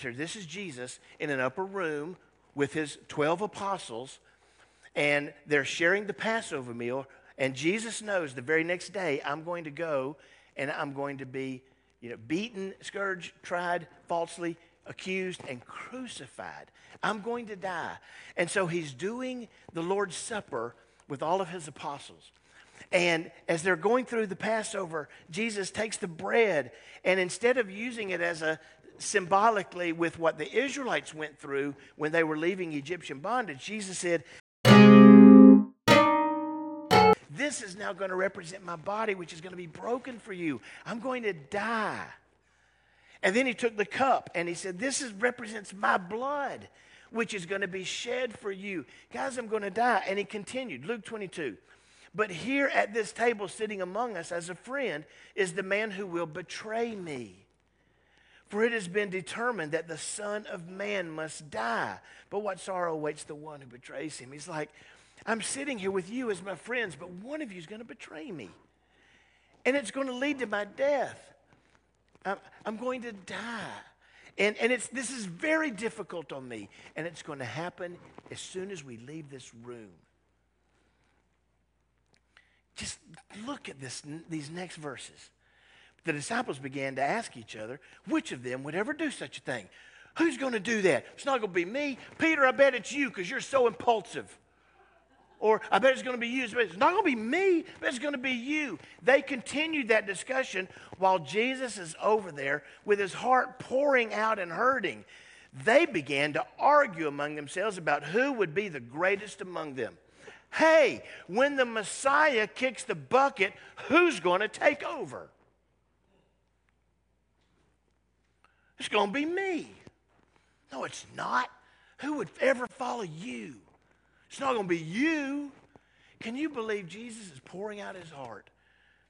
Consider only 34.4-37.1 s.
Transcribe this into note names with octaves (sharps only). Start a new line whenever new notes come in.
C3 G#3
D4 D#4
F#2 A4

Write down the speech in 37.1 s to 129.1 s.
This is now going to represent my body, which is going to be broken for you. I'm going to die. And then he took the cup and he said, This is, represents my blood, which is going to be shed for you. Guys, I'm going to die. And he continued, Luke 22. But here at this table, sitting among us as a friend, is the man who will betray me. For it has been determined that the Son of Man must die. But what sorrow awaits the one who betrays him? He's like, I'm sitting here with you as my friends, but one of you is going to betray me. And it's going to lead to my death. I'm, going to die. And, and it's, this is very difficult on me. And it's going to happen as soon as we leave this room. Just look at this, these next verses. The disciples began to ask each other, which of them would ever do such a thing? Who's going to do that? It's not going to be me. Peter, I bet it's you because you're so impulsive. Or I bet it's going to be you. But it's not going to be me, but it's going to be you. They continued that discussion while Jesus is over there with his heart pouring out and hurting. They began to argue among themselves about who would be the greatest among them. Hey, when the Messiah kicks the bucket, who's going to take over? It's going to be me. No, it's not. Who would ever follow you? It's not going to be you. Can you believe Jesus is pouring out his heart?